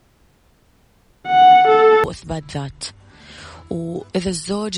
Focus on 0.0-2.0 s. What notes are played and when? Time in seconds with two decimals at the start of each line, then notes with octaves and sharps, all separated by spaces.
1.27 F#5
1.68 A4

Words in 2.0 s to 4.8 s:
وإثبات ذات. وإذا الزوج